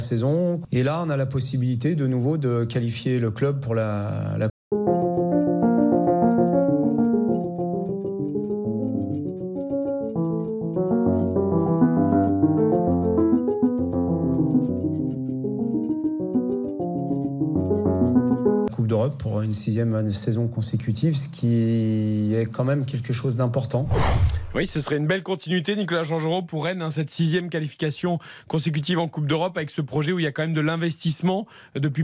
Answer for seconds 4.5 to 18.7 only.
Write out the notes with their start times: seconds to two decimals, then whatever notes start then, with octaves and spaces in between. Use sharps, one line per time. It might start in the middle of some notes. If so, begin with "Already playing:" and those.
4.72 G#3
4.87 F3
5.02 F3
5.17 F3
5.32 D4
5.47 F3
5.62 A#3
5.78 D4
5.92 F3
6.07 F3
6.22 A#3
6.38 F3
6.53 C#4
6.68 D3
6.83 A#3
6.98 A#3
7.13 G#3
7.28 F3
7.44 F3
7.58 F3
7.73 G3
7.89 G3
8.04 G3
8.19 D3
8.35 G#3
8.50 G#3
8.64 A2
8.79 C4
8.94 G2
9.10 D3
9.25 F#3
9.40 F#3
9.55 C#4
9.70 C#4
9.85 C#4
10.00 A3
10.15 E3
10.30 A3
10.46 A3
10.61 E3
10.76 F#3
10.91 A#3
11.06 F#2
11.21 F#2
11.36 G3
11.52 E3
11.66 E3
11.81 B3
11.96 G2
12.12 G2
12.27 G2
12.42 D#3
12.57 A3
12.72 F3
12.87 F2
13.02 A3
13.18 E4
13.32 B3
13.48 G#4
13.62 B3
13.78 F2
13.93 F2
14.08 E3
14.23 C3
14.38 D#3
14.54 B3
14.68 F#2
14.83 D#3
14.99 C3
15.13 C3
15.29 C3
15.44 G#3
15.59 A#3
15.74 D#4
15.89 D#4
16.04 D#4
16.20 F#3
16.35 B3
16.49 G4
16.64 D4
16.79 F3
16.95 C#3
17.10 C#3
17.24 C#3
17.40 D#3
17.55 F#2
17.70 G#3
17.85 F#2
18.01 B2
18.15 B3
18.31 B3
18.45 G#3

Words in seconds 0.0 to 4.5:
saison et là on a la possibilité de nouveau de qualifier le club pour la,